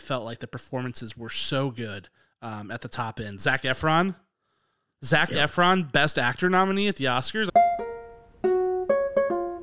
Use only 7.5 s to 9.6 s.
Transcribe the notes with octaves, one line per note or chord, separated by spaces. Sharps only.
F5
A#4
F#4
C#5
C#5
F4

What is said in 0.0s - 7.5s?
felt like the performances were so good um, at the top end. Zac efron Zac Efron, Best Actor nominee at the Oscars.